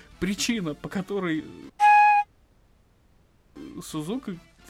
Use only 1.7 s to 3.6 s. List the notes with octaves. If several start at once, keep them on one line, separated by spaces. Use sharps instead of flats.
G#5